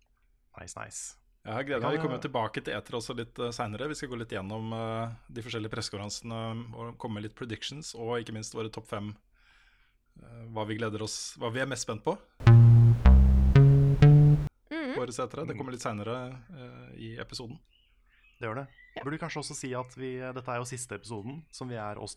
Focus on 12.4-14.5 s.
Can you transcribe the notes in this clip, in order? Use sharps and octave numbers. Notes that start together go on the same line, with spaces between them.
A#2
C2
C#3
D3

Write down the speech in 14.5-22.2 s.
mm. på årets etere. Det kommer litt seinere i episoden. Det gjør det. Burde kanskje også si at vi, dette er jo siste episoden som vi er oss